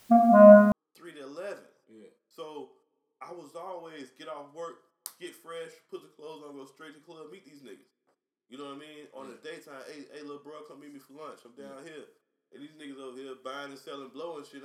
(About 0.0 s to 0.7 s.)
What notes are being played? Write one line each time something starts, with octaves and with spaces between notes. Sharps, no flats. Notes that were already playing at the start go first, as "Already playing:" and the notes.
A#3
G#3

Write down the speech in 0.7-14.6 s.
three to eleven. Yeah, So I was always get off work, get fresh, put the clothes on, go straight to the club, meet these niggas. You know what I mean? On the daytime, hey, hey, little bro, come meet me for lunch. I'm down here. And these niggas over here buying and selling, blowing shit.